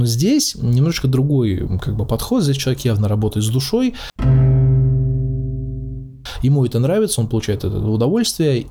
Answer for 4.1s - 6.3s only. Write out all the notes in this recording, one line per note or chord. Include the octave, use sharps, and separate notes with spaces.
A1 C3